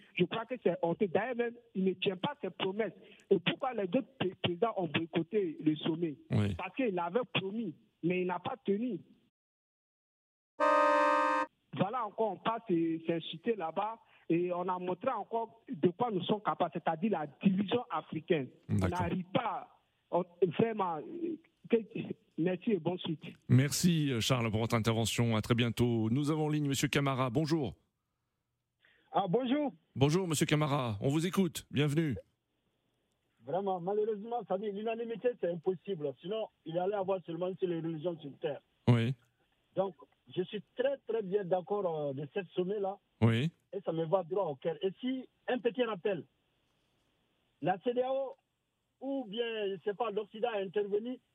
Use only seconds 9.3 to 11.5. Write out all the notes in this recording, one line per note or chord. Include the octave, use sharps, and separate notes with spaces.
D4 D#4 C5 D5 D#5